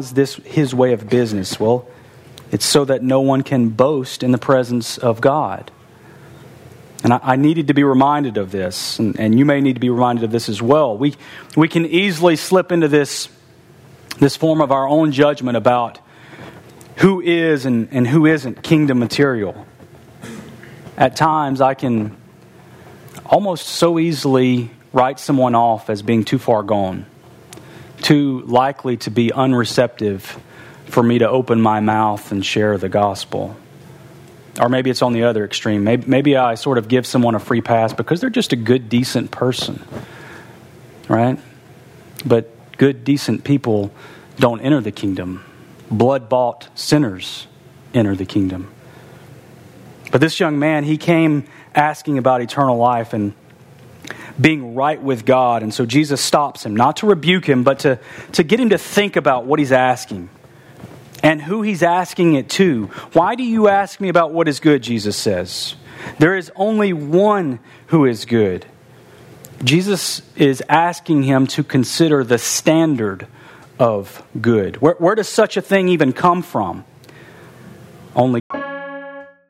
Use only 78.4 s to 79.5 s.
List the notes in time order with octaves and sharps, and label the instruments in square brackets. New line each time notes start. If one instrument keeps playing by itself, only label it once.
[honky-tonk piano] C#4 C#6